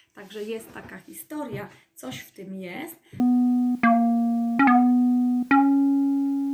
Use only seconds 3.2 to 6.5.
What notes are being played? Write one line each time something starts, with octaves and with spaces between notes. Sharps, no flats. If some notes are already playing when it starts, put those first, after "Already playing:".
Already playing: B3
A#3
C#4
B3
C#4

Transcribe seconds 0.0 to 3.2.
Także jest taka historia, coś w tym jest